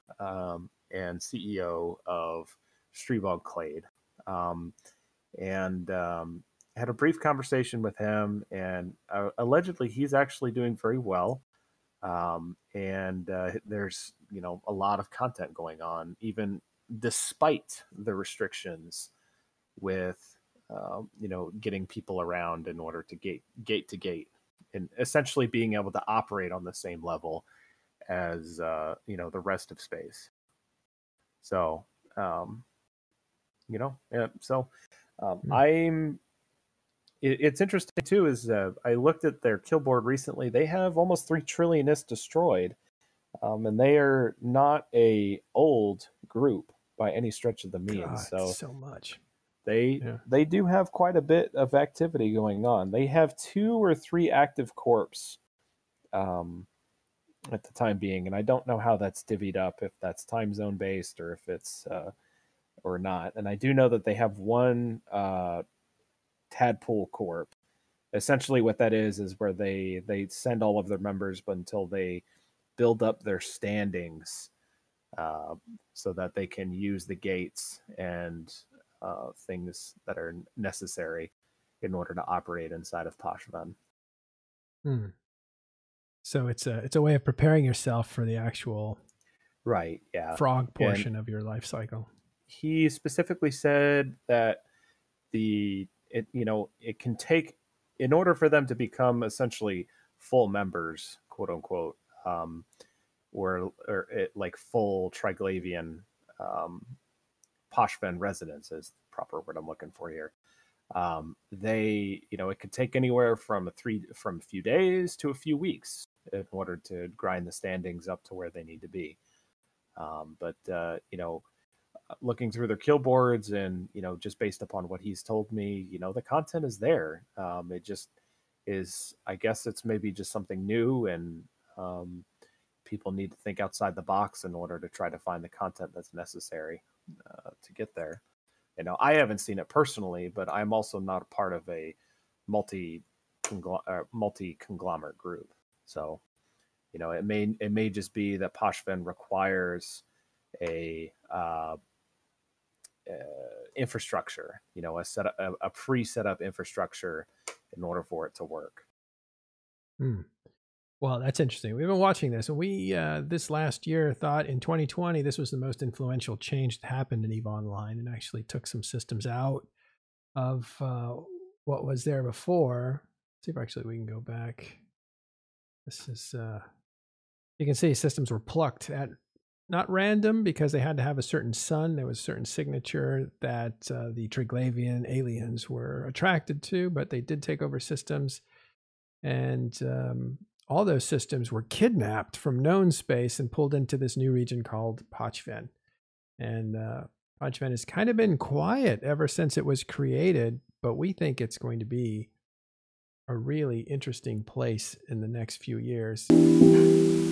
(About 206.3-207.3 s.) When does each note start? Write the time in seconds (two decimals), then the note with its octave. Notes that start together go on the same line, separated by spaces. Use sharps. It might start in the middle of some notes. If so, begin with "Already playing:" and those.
Already playing: E3 B3 D4 G4
206.61 E3 G3 B3 G4